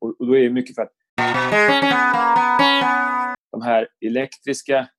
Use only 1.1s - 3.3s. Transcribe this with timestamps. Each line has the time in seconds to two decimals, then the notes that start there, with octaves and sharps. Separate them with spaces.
1.18 A#2
1.34 B2
1.52 G#3
1.68 C#4
1.82 C#4
1.90 B3
2.13 A#3
2.36 B3
2.59 C#4
2.81 B3